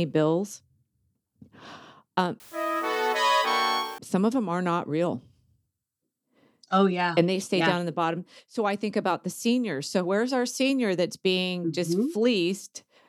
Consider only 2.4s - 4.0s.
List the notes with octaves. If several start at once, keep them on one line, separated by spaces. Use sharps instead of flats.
E4 D#5
B3 F#4 A4
C#5 D#5 B5
A#3 D4 F#4 A4 G5 C#6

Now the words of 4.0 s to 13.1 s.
some of them are not real Oh yeah. And they stay yeah. down in the bottom. So I think about the seniors. So where's our senior that's being mm-hmm. just fleeced?